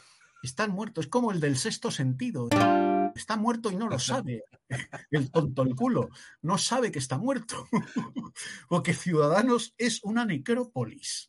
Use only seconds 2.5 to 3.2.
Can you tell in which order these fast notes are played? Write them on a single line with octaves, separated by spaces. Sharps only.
D4 G3 F4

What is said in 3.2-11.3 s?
Está muerto y no lo sabe. El tonto el culo. No sabe que está muerto. Porque Ciudadanos es una necrópolis.